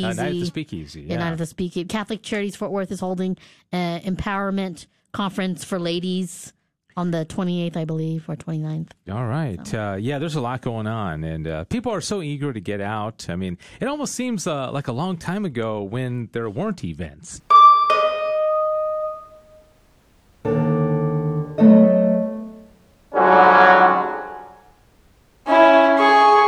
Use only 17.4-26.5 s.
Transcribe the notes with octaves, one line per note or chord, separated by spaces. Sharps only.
D6
D#5
D#2 D3 A4
F#3 A3 B3 A4 D#5
F2 G#2 D3 F#3 G3 C#4
C#4 E4
G#4 C#6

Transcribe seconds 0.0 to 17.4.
Uh, night at the speakeasy. Yeah. yeah, night at the speakeasy. Catholic Charities Fort Worth is holding an empowerment conference for ladies on the 28th, I believe, or 29th. All right. So. Uh, yeah, there's a lot going on, and uh, people are so eager to get out. I mean, it almost seems uh, like a long time ago when there weren't events.